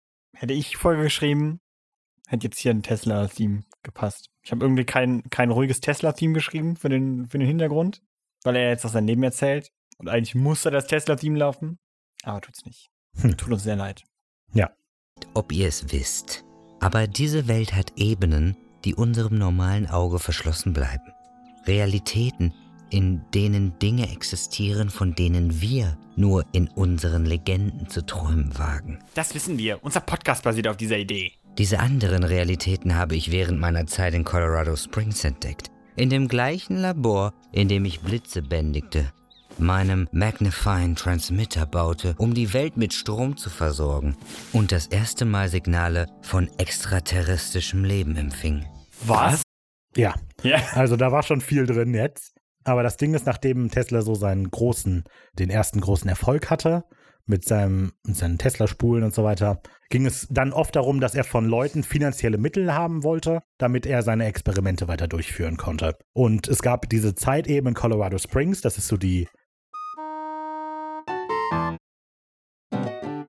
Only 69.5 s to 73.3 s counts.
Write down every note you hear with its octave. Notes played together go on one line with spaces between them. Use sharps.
D#6
D#4
F#4 A5
A4 A#5 C6
E2 D5 A5 C6
B2 D3 G3 B3 C4 D4
F#4 D#5 F#5
D3 D4 F4 G4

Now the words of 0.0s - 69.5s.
Hätte ich Folge geschrieben, hätte jetzt hier ein Tesla-Theme gepasst. Ich habe irgendwie kein, kein ruhiges Tesla-Theme geschrieben für den, für den Hintergrund, weil er jetzt aus seinem Leben erzählt. Und eigentlich musste das Tesla-Theme laufen. Aber tut's nicht. Hm. Tut uns sehr leid. ob ihr es wisst. Aber diese Welt hat Ebenen, die unserem normalen Auge verschlossen bleiben. Realitäten, in denen Dinge existieren, von denen wir nur in unseren Legenden zu träumen wagen. Das wissen wir. Unser Podcast basiert auf dieser Idee. Diese anderen Realitäten habe ich während meiner Zeit in Colorado Springs entdeckt. In dem gleichen Labor, in dem ich Blitze bändigte, meinem Magnifying Transmitter baute, um die Welt mit Strom zu versorgen und das erste Mal Signale von extraterrestrischem Leben empfing. Was? Ja, Ja. Also da war schon viel drin jetzt. Aber das Ding ist, nachdem Tesla so seinen großen, den ersten großen Erfolg hatte, mit, seinem, mit seinen Tesla-Spulen und so weiter, ging es dann oft darum, dass er von Leuten finanzielle Mittel haben wollte, damit er seine Experimente weiter durchführen konnte. Und es gab diese Zeit eben in Colorado Springs, das ist so die,